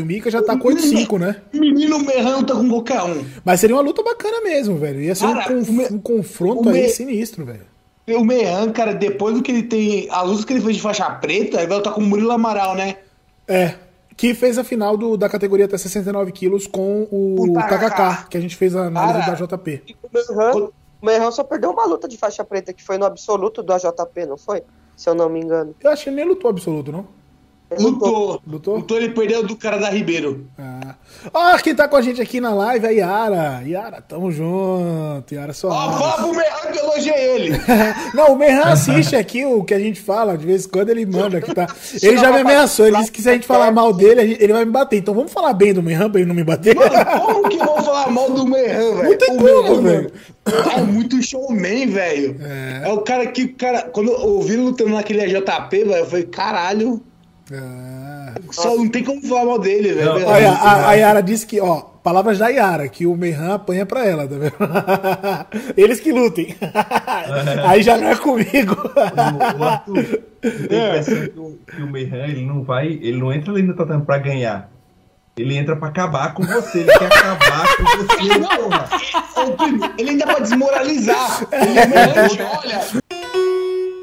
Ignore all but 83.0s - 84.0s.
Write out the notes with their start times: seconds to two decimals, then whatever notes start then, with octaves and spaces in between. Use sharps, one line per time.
83.11 F4
83.22 B4
83.34 F#4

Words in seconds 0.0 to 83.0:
E o Mika já tá com 85, né? Menino Meihan luta com qualquer um. Mas seria uma luta bacana mesmo, velho. Ia ser um, Cara, conf- o Me- um confronto o aí Me- sinistro, velho. O Meihan, cara, depois do que ele tem. A luz que ele fez de faixa preta, ele vai lutar com o Murilo Amaral, né? É. Que fez a final do- da categoria até 69 quilos com o o KKK, que a gente fez a análise Cara, da JP. O Meihan só perdeu uma luta de faixa preta, que foi no absoluto do AJP, não foi? Se eu não me engano. Eu acho que ele nem lutou absoluto, não? Lutou. Lutou. Lutou? Ele perdeu do cara da Ribeiro. Ah. Ó, quem tá com a gente aqui na live é a Yara. Yara, tamo junto. Yara Ó, Soares. fala pro Meihan que eu elogiei ele. Não, o Merran assiste aqui o que a gente fala, de vez em quando ele manda aqui, tá? Ele já me ameaçou, ele disse que se a gente falar mal dele, ele vai me bater. Então vamos falar bem do Merran pra ele não me bater? Mano, como que vão falar mal do Meihan, velho? Não tem O como, velho. É muito showman, velho. É. o cara que, cara, quando eu ouvi lutando naquele AJP, velho, eu falei, caralho, Ah. só não tem como falar mal dele, velho. Não, Olha, a, a Yara disse que, ó, palavras da Yara, que o Merran apanha pra ela, tá vendo? Eles que lutem. Aí já não é comigo. O, o Arthur, a impressão que o, que o Meihan, ele não vai, ele não entra ali no tatame pra ganhar. Ele entra pra acabar com você, ele quer acabar com você, porra. Primo, Ele ainda pode desmoralizar. Ele realmente olha